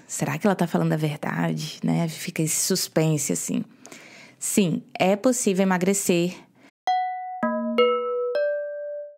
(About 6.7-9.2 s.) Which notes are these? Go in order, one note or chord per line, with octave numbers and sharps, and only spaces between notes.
F#5
A#3
B4
D5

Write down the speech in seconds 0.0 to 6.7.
Será que ela tá falando a verdade, né? Fica esse suspense assim. Sim, é possível emagrecer,